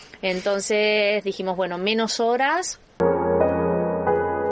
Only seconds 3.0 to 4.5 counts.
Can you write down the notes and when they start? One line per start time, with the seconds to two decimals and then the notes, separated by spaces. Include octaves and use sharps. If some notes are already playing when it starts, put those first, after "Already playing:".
Already playing: F2 F3 G#3 C#4 A#4 C#5
3.40 B4 D#5
4.07 G#4 B4